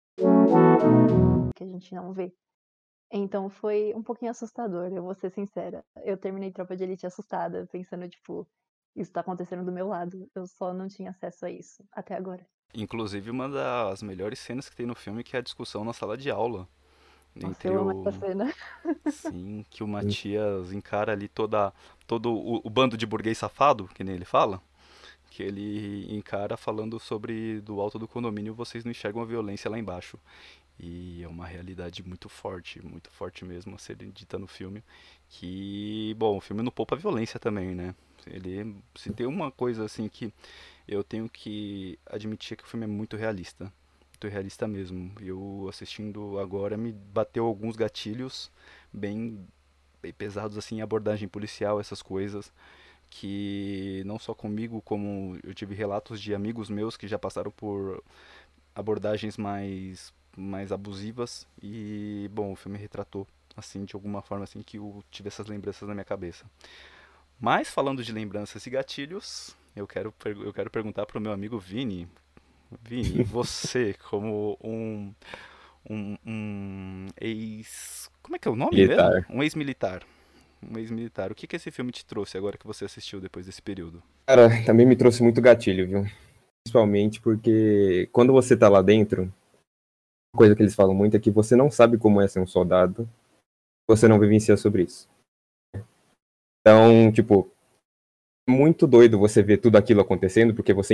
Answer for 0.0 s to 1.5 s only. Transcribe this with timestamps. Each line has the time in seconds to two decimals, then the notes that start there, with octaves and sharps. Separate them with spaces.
0.20 F#3 A3 C#4
0.50 E3 B3 F#4 A4
0.81 B2 A3 D#4
1.10 E2 B2 F#3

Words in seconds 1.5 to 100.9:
que a gente não vê. Então foi um pouquinho assustador, eu vou ser sincera. Eu terminei Tropa de Elite assustada, pensando, tipo, isso tá acontecendo do meu lado. Eu só não tinha acesso a isso até agora. Inclusive, uma das melhores cenas que tem no filme que é a discussão na sala de aula. Nossa, entre o... cena. Sim, que o Matias encara ali toda, todo o, o bando de burguês safado, que nem ele fala que ele encara falando sobre do alto do condomínio vocês não enxergam a violência lá embaixo. E é uma realidade muito forte, muito forte mesmo a ser dita no filme. Que, bom, o filme não poupa violência também, né? Ele, se tem uma coisa assim que eu tenho que admitir é que o filme é muito realista. Muito realista mesmo. Eu assistindo agora me bateu alguns gatilhos bem, bem pesados assim, abordagem policial, essas coisas que não só comigo, como eu tive relatos de amigos meus que já passaram por abordagens mais mais abusivas e bom, o filme retratou assim de alguma forma assim que eu tive essas lembranças na minha cabeça. Mas falando de lembranças e gatilhos, eu quero eu quero perguntar para o meu amigo Vini, Vini, você como um um, um ex como é que é o nome militar. mesmo? Um ex-militar um ex-militar. O que, que esse filme te trouxe agora que você assistiu depois desse período? Cara, também me trouxe muito gatilho, viu? Principalmente porque quando você tá lá dentro, uma coisa que eles falam muito é que você não sabe como é ser um soldado, você não vivencia sobre isso. Então, tipo, é muito doido você ver tudo aquilo acontecendo porque você